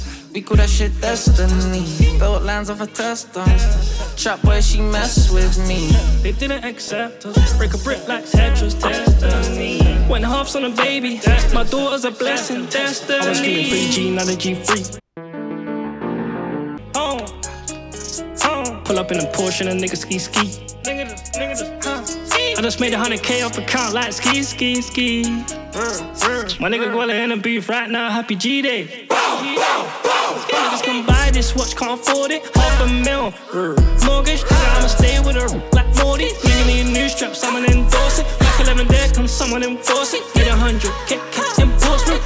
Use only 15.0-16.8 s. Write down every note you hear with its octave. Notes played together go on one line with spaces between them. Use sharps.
E3
A3 D4
E3
A3 D4
D2
C3 F3 A#3 D4
D2
C3 F3 A#3 D4
D3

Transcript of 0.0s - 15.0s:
We call that shit destiny. Built lines off a tester. Trap boy, she mess with me. They didn't accept us. Break a brick like Tetris test me. Went halves on a baby. My daughter's a blessing. Destiny. I was screaming free G, not a G free.